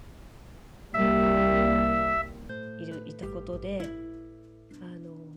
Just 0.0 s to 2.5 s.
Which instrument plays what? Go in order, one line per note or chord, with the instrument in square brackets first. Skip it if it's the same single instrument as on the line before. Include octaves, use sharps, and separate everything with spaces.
[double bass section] C2 G3 A#3 [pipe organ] E5